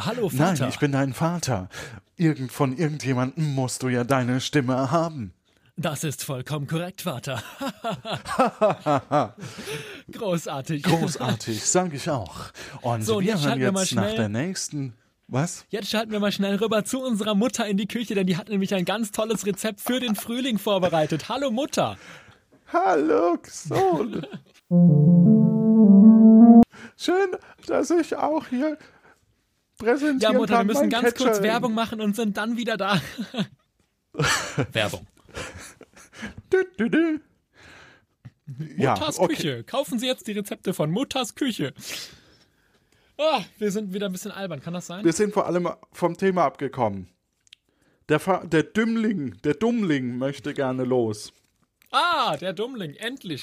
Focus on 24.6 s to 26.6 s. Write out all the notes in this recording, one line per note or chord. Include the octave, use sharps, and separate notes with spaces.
F3
D3
F3
A3
A3
G3
A3
A3
A#3